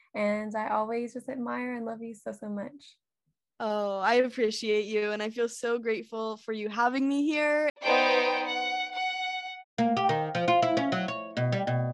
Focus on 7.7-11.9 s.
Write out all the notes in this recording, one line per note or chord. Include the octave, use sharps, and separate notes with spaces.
B3 D#4 C5 D5 G5
F#5
F#5
A#3
G4
D#3
F3
F4
E4
C#4
F#3
C#5
B2
G3
B2